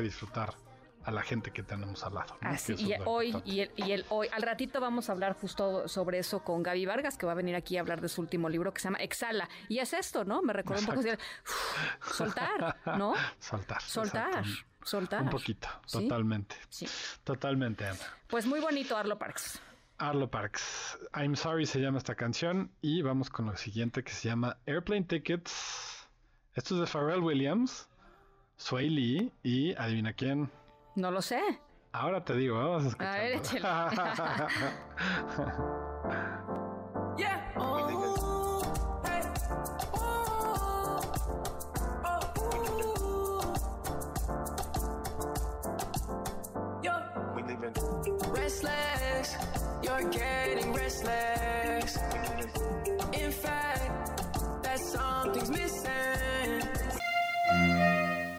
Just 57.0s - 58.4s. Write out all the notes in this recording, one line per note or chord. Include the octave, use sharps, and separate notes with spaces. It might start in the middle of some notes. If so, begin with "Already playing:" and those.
Already playing: F5
F2 F3 F5
D#5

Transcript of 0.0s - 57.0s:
disfrutar a la gente que tenemos al lado. Así, y hoy, y el, y el, hoy, al ratito vamos a hablar justo sobre eso con Gaby Vargas, que va a venir aquí a hablar de su último libro que se llama Exhala. Y es esto, ¿no? Me recuerda un poco de soltar, ¿no? Soltar. Soltar. Soltar. Un poquito, totalmente. Sí. Totalmente, Ana. Pues muy bonito, Arlo Parks. Arlo Parks. I'm Sorry se llama esta canción. Y vamos con lo siguiente que se llama Airplane Tickets. Esto es de Pharrell Williams, Sway Lee y adivina quién. No lo sé. Ahora te digo, vamos a escuchar. A ver, échale. yeah. Oh, oh, oh. Restless, you're getting restless.